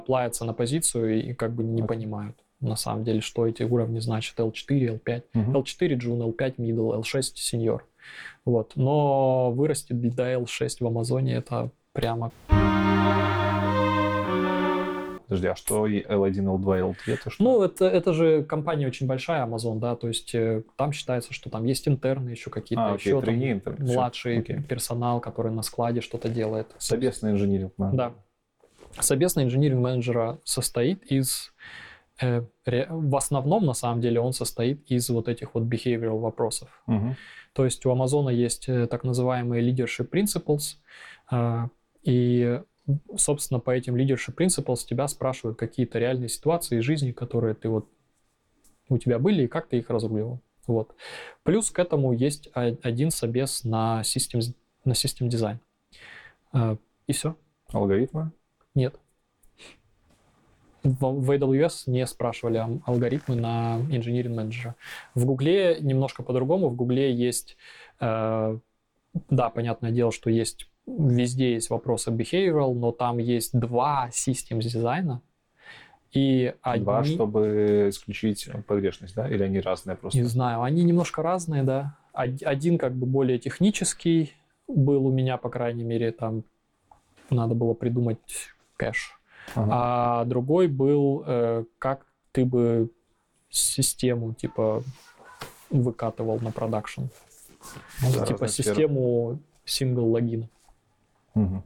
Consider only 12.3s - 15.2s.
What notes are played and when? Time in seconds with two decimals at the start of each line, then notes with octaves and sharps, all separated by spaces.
12.52 G2 G3 D#4 F4
13.63 D#4 C5
14.22 F#3 D4